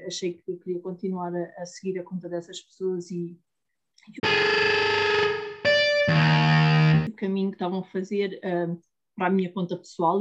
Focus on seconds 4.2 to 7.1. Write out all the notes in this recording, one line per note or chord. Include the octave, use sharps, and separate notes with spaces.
G#4 A4
D5
D#2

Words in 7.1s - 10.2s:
o caminho que estavam a fazer uh, para a minha conta pessoal.